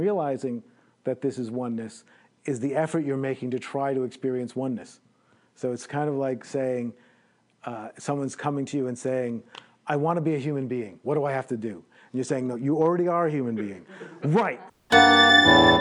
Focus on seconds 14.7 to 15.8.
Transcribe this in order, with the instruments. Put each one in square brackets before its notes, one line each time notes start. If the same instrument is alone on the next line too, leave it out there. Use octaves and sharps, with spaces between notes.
[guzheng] G2 [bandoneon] A#3 [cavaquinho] F#5 [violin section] A6
[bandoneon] E2 A2 E3